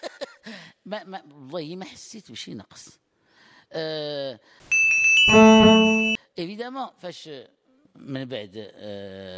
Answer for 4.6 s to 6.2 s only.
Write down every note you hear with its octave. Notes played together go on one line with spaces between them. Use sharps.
E7
D#7
E7
F#7
A3 D#7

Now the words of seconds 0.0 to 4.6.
ما ما والله ما حسيت بشي نقص. آه